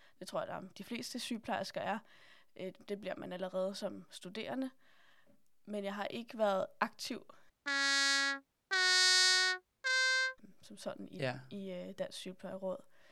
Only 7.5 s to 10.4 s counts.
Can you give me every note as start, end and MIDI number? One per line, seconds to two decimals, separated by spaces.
7.68 8.35 61
8.72 9.53 66
9.85 10.28 72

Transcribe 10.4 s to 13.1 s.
som sådan i, Ja. i øh, Dansk Sygeplejeråd.